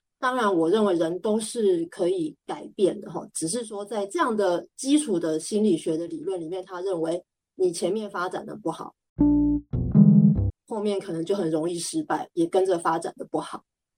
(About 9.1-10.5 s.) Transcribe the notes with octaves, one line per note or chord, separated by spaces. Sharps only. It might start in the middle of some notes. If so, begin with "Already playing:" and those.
A#1 D4
F1 B1
D3 E3 G3 G#3
C2 G2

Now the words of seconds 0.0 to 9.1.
当然，我认为人都是可以改变的哈，只是说在这样的基础的心理学的理论里面，他认为你前面发展的不好。